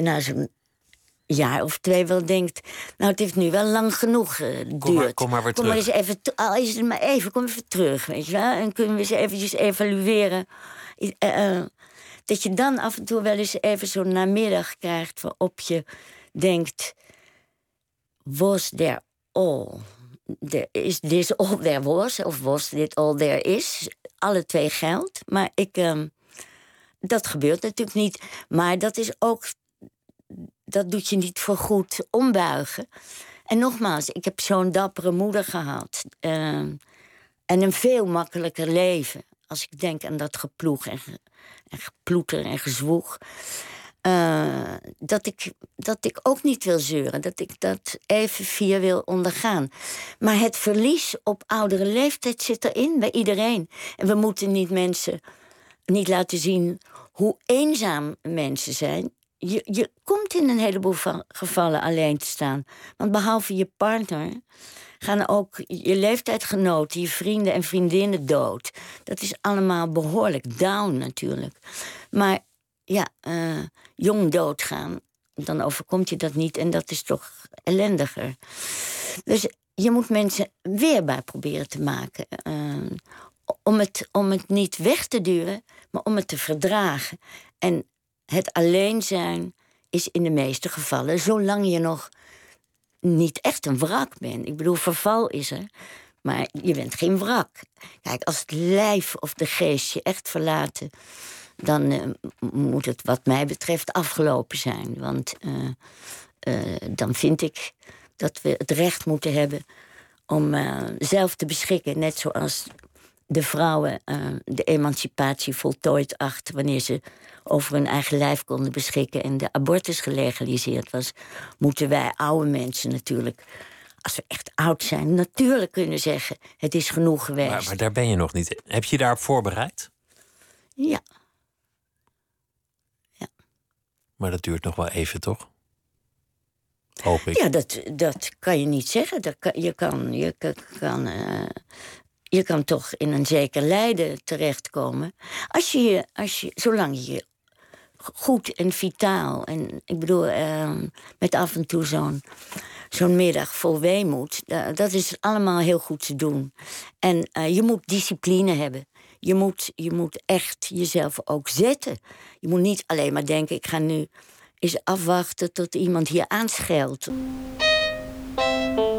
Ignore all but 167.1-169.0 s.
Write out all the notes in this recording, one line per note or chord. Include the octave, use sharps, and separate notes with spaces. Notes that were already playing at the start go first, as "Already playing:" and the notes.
Already playing: C4
D#5
C4 E5
A3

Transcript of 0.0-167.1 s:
na zo'n jaar of twee wel denkt, nou het heeft nu wel lang genoeg geduurd. Kom maar, kom maar weer kom terug. Maar eens even, al is het maar even, kom even terug, weet je wel. En kunnen we eens eventjes evalueren. Uh, dat je dan af en toe wel eens even zo'n namiddag krijgt waarop je denkt, was there all? is this all there was? Of was dit all there is? Alle twee geldt. Maar ik, um, dat gebeurt natuurlijk niet. Maar dat is ook, dat doet je niet voor goed ombuigen. En nogmaals, ik heb zo'n dappere moeder gehad. Um, en een veel makkelijker leven. Als ik denk aan dat geploeg en, en geploeter en gezwoeg. Uh, dat, ik, dat ik ook niet wil zeuren. Dat ik dat even via wil ondergaan. Maar het verlies op oudere leeftijd zit erin bij iedereen. En we moeten niet mensen niet laten zien hoe eenzaam mensen zijn. Je, je komt in een heleboel gevallen alleen te staan. Want behalve je partner gaan ook je leeftijdgenoten, je vrienden en vriendinnen dood. Dat is allemaal behoorlijk down natuurlijk. Maar ja, uh, jong doodgaan, dan overkomt je dat niet en dat is toch ellendiger. Dus je moet mensen weerbaar proberen te maken. Uh, om, het, om het niet weg te duwen, maar om het te verdragen. En het alleen zijn is in de meeste gevallen, zolang je nog niet echt een wrak bent. Ik bedoel, verval is er, maar je bent geen wrak. Kijk, als het lijf of de geest je echt verlaten dan uh, moet het wat mij betreft afgelopen zijn. Want uh, uh, dan vind ik dat we het recht moeten hebben om zelf te beschikken. Net zoals de vrouwen de emancipatie voltooid achten wanneer ze over hun eigen lijf konden beschikken en de abortus gelegaliseerd was, moeten wij oude mensen natuurlijk als we echt oud zijn, natuurlijk kunnen zeggen: het is genoeg geweest. Maar, maar daar ben je nog niet. Heb je je daarop voorbereid? Ja. Maar dat duurt nog wel even, toch? Hoop ik. Ja, dat, dat kan je niet zeggen. Dat kan, je, kan, je, kan, uh, je kan toch in een zeker lijden terechtkomen. Als je, als je, zolang je je goed en vitaal... en ik bedoel, uh, met af en toe zo'n zo'n middag vol weemoed... dat is allemaal heel goed te doen. En uh, je moet discipline hebben. Je moet, je moet echt jezelf ook zetten. Je moet niet alleen maar denken: ik ga nu eens afwachten tot iemand hier aanschelt.